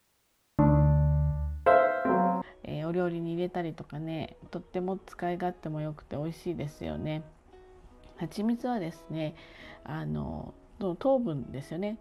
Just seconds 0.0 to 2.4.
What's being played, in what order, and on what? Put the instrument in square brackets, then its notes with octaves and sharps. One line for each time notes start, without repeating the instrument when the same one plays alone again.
[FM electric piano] D2 [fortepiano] D4
[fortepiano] C5 E5 [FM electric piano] F5
[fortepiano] F#3 C4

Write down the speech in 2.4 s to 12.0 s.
えー、お料理に入れたりとかねとっても使い勝手も良くて美味しいですよね。蜂蜜はですねあの糖分ですよね。